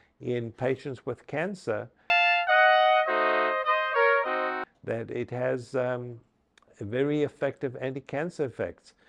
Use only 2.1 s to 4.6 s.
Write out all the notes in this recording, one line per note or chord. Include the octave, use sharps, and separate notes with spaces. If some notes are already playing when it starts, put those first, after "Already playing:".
Already playing: F5 A5
D#5 F#5
A3 D#4 F#4 C5 D#5
C5 D#5
A#4 C#5
C4 D#4 F#4 C5 D#5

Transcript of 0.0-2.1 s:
in patients with cancer